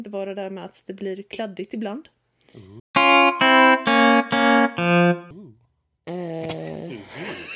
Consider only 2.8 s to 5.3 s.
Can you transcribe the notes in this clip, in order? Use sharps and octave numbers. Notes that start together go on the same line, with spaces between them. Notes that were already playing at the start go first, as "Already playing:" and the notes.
C#4 F4
C4 E4
A#3 C#4
A#3 C#4
F3